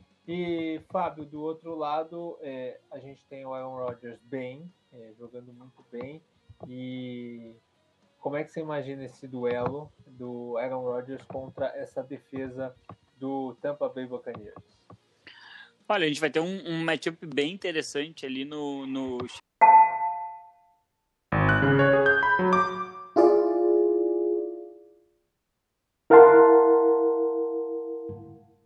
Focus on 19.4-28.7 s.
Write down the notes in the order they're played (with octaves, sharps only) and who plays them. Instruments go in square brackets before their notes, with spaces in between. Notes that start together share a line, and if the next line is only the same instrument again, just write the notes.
[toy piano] F5 A5
[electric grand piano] G#1
F#6
C#3
C#5
G#4
G6
B5
F#3
D6
[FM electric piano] E4 F4 G#4 D5
[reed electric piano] E4 A#4 F5 F#5 A5 C6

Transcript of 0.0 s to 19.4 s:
E Fábio, do outro lado, é, a gente tem o Aaron Rodgers bem, é, jogando muito bem. E como é que você imagina esse duelo do Aaron Rodgers contra essa defesa do Tampa Bay Buccaneers? Olha, a gente vai ter um, um matchup bem interessante ali no, no,